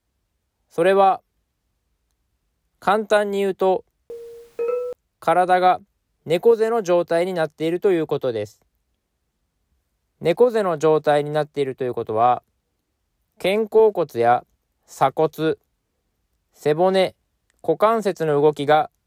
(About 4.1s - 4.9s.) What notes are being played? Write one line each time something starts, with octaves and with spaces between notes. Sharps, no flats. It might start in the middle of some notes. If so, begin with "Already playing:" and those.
Already playing: A#4
A#4
B4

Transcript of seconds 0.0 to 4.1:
それは簡単に言うと